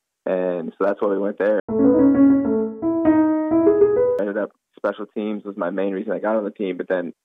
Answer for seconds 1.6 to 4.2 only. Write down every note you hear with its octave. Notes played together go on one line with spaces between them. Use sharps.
A3
C#4
B3
D#4
C#4
C#4
C#4
A3
E4
D#4
E4
G#4
G#4
B4